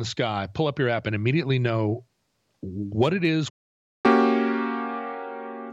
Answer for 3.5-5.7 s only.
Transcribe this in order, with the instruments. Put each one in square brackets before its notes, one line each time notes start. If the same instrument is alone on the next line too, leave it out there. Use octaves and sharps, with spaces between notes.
[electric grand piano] A#3 C#4 F#4 G4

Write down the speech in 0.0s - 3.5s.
the sky, pull up your app, and immediately know what it is,